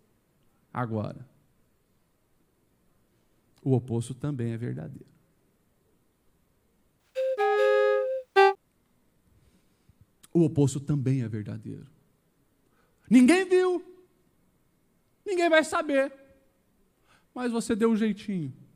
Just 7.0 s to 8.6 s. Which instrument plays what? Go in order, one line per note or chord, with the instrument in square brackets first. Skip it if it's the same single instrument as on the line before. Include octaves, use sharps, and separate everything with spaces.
[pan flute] C5
[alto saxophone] G#4 [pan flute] G5
[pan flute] C5
[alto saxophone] G4 [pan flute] G#5